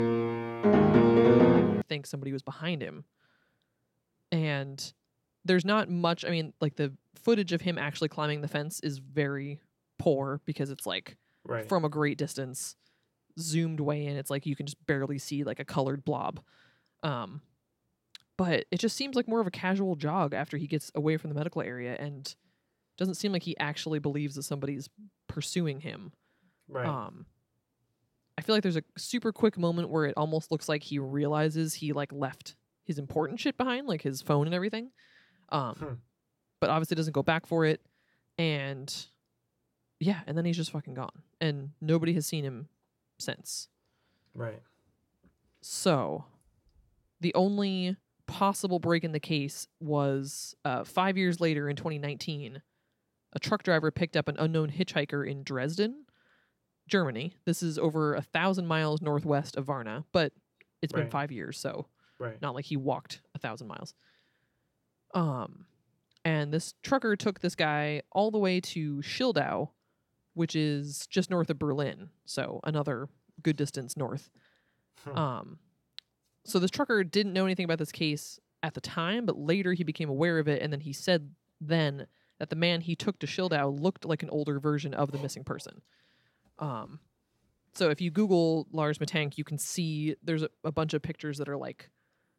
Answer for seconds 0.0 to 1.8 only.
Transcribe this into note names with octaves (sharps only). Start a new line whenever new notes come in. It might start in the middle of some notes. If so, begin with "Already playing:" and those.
Already playing: A#2 A#3
G#2 G#3
D#2 D#3
A#2 A#3
A#3
B2 B3
F2 F3
G#2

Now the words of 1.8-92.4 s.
think somebody was behind him. And there's not much. I mean, like the footage of him actually climbing the fence is very poor because it's like Right. from a great distance, zoomed way in. It's like you can just barely see like a colored blob. Um, but it just seems like more of a casual jog after he gets away from the medical area and doesn't seem like he actually believes that somebody's pursuing him. right. Um, I feel like there's a super quick moment where it almost looks like he realizes he like left his important shit behind, like his phone and everything. Um, Hmm. but obviously doesn't go back for it, and yeah, and then he's just fucking gone, and nobody has seen him since. Right. So, the only possible break in the case was uh, five years later in 2019. A truck driver picked up an unknown hitchhiker in Dresden, Germany. This is over a thousand miles northwest of Varna, but it's been five years, so Right. not like he walked a thousand miles. Um, and this trucker took this guy all the way to Schildau, which is just north of Berlin, so another good distance north. Um, so this trucker didn't know anything about this case at the time, but later he became aware of it, and then he said then that the man he took to Schildau looked like an older version of the missing person. Um, so if you Google Lars Matank, you can see there's a, a bunch of pictures that are like